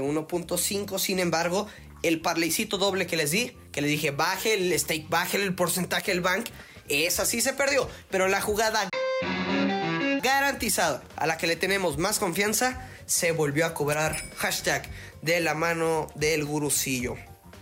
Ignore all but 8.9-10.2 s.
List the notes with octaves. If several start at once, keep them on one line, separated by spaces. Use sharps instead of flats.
C5
F2 F#3
G3 C#4
G4
E3
C#4